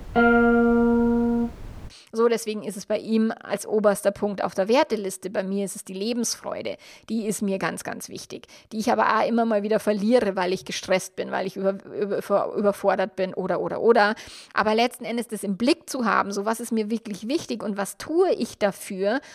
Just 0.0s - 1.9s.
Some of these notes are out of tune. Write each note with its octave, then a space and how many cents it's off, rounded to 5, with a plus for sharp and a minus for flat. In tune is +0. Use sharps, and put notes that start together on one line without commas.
A#3 +20 F5 +0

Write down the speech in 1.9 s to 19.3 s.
So, deswegen ist es bei ihm als oberster Punkt auf der Werteliste. Bei mir ist es die Lebensfreude. Die ist mir ganz, ganz wichtig. Die ich aber auch immer mal wieder verliere, weil ich gestresst bin, weil ich über, über, überfordert bin oder, oder, oder. Aber letzten Endes das im Blick zu haben, so was ist mir wirklich wichtig und was tue ich dafür,